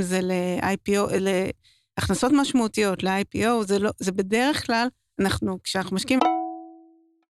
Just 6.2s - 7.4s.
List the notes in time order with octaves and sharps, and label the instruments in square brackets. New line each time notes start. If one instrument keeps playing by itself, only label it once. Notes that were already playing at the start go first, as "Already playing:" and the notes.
[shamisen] E4 F#5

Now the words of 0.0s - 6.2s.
זה ל-IPO, להכנסות משמעותיות ל-IPO, זה, לא, זה בדרך כלל, אנחנו, כשאנחנו משקיעים,